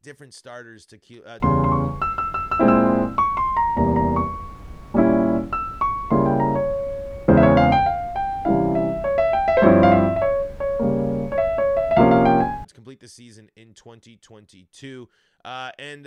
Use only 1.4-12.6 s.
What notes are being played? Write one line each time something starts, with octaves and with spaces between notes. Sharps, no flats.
E2 C#3 G3 C6
C6
C#6
E6
E6
E6
E6
A#2 G#3 C4 E4
E6
C#6
C6
A#5
E2 C3 G3 A#3 A#5
A#5
C#6
A#2 G3 C#4 E4
E6
C#6
C#3 G3 A#3 E4 C6
G5
A#5
C#5
E2 C#3 E3 G#3 C4 C5
E5
C#5
F5
G5
F5
G5
C3 E3 G3 C#4 E4 F5
E5
C#5
E5
G5
E5
C5
G2 F3 C4 E4 C#5
F5
E5
E5
C#5
C#5
C#3 G3 A#3
C#5
E5
C#5
E5
E5
C3 F3 A#3 C#4 F5
F5
G5
G#5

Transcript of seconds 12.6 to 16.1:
to complete the season in 2022. Uh, and